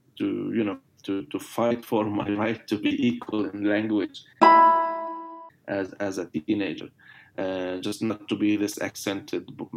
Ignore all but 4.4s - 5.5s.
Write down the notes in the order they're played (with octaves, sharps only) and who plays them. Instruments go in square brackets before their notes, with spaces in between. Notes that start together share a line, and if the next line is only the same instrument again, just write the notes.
[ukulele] E4 B5